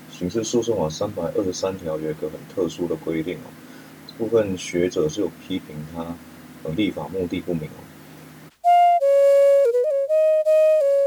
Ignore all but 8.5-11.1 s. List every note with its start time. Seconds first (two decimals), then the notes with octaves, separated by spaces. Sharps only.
8.64 F5
9.01 C#5
9.65 A#4
9.73 B4
9.84 D#5
9.91 C#5
10.09 D#5
10.45 D#5
10.81 C#5